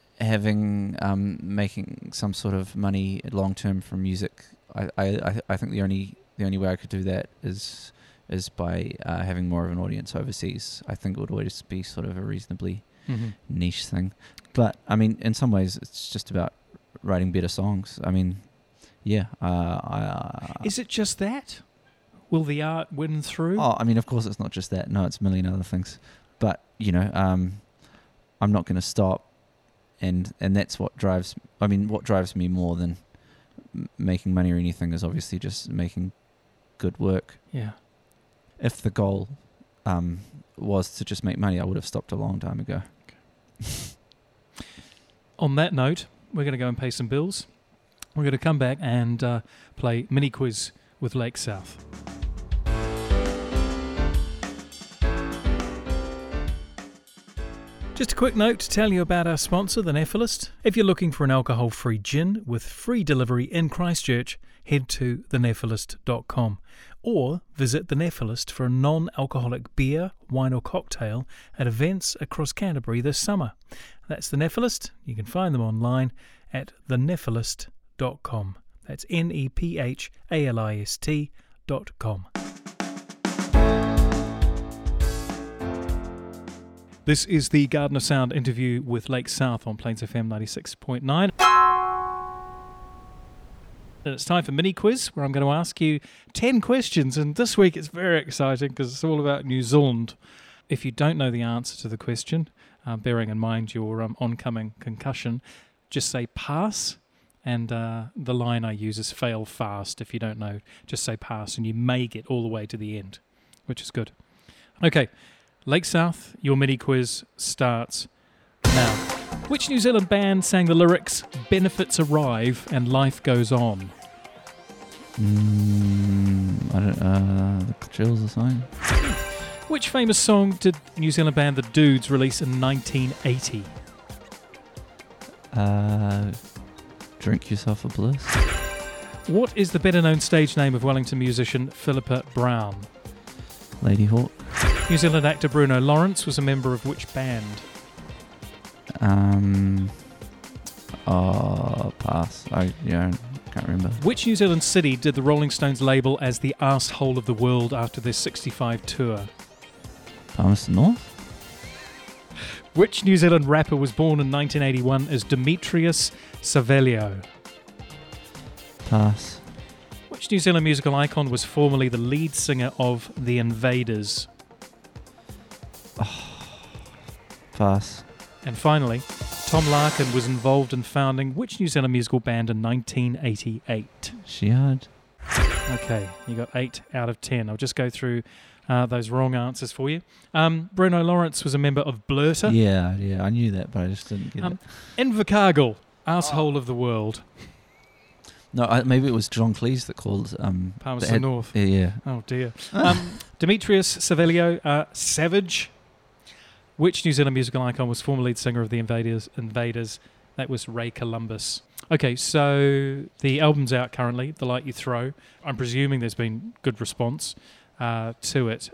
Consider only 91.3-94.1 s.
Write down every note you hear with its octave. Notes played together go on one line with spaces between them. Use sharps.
F#4 G#5 C6 E6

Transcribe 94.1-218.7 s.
it's time for mini quiz where I'm going to ask you 10 questions. And this week it's very exciting because it's all about New Zealand. If you don't know the answer to the question, uh, bearing in mind your um, oncoming concussion, just say pass. And uh, the line I use is fail fast. If you don't know, just say pass, and you may get all the way to the end, which is good. Okay, Lake South, your mini quiz starts now. Which New Zealand band sang the lyrics "Benefits arrive and life goes on"? Mm, I don't. Uh, the Chills or something. Which famous song did New Zealand band The Dudes release in 1980? Uh, drink yourself a bliss. What is the better-known stage name of Wellington musician Philippa Brown? Ladyhawke. New Zealand actor Bruno Lawrence was a member of which band? Um. Oh, pass. I yeah, can't remember. Which New Zealand city did the Rolling Stones label as the asshole of the world after their 65 tour? Palmerston North. Which New Zealand rapper was born in 1981 as Demetrius Savelio? Pass. Which New Zealand musical icon was formerly the lead singer of The Invaders? Pass. And finally, Tom Larkin was involved in founding which New Zealand musical band in 1988? Shihad. Okay, you got eight out of ten. I'll just go through uh, those wrong answers for you. Um, Bruno Lawrence was a member of Blerta. Yeah, yeah. I knew that, but I just didn't get Um, it. Invercargill, asshole of the world. No, I, maybe it was John Cleese that called. Um, that Palmerston had- North. Yeah, yeah. Oh dear. Um, Demetrius Savelio, uh, Savage. Which New Zealand musical icon was former lead singer of the Invaders? Invaders. That was Ray Columbus. Okay, so the album's out currently, The Light You Throw. I'm presuming there's been good response uh, to it.